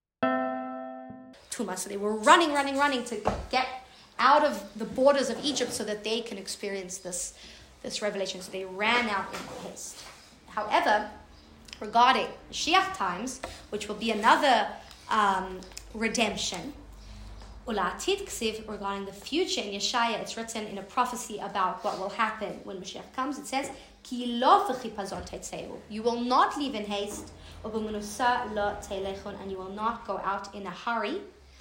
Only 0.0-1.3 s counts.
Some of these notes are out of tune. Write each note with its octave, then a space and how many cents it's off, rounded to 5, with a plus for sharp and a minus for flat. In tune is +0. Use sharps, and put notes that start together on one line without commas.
C4 -35 E5 +0